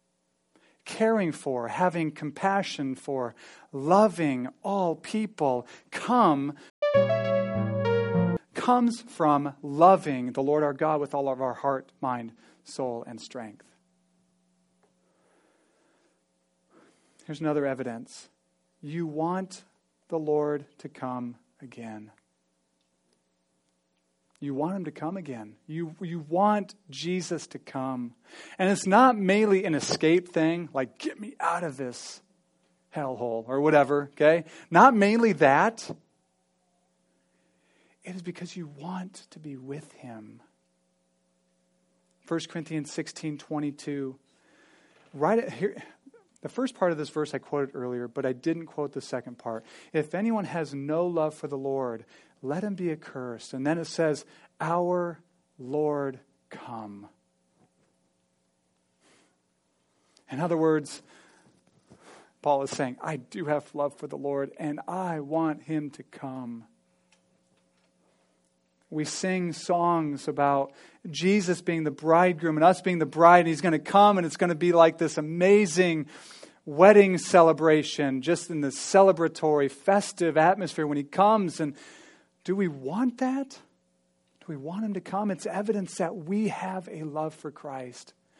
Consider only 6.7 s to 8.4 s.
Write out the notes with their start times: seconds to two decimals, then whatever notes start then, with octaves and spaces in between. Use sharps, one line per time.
6.82 D5
6.94 A#2 G3 C#5
7.09 E5
7.24 C#5
7.55 A2 G3
7.85 A#4
8.14 A2 F3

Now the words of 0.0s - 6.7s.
Caring for, having compassion for, loving all people come